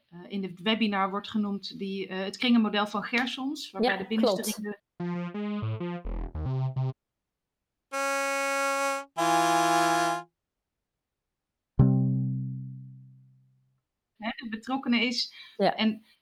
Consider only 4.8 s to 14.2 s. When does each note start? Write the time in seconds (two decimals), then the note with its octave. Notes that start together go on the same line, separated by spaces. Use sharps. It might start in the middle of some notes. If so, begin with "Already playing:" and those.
5.00 F3
5.15 F3
5.34 G#3
5.62 A2
5.80 F3
6.05 E1
6.35 D#2
6.46 C3
6.76 C3
7.94 C#4
9.18 E3 F4 G#5
11.79 C3 G3 C4